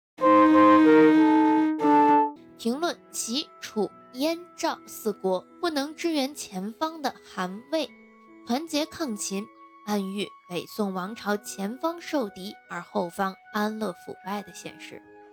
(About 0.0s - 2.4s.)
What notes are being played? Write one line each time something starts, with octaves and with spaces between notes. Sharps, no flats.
D#4 C5
C5
A#4
A4
D4 A4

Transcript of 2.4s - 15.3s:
评论齐、楚、燕、赵四国不能支援前方的韩魏，团结抗秦，暗喻北宋王朝前方受敌而后方安乐腐败的现实。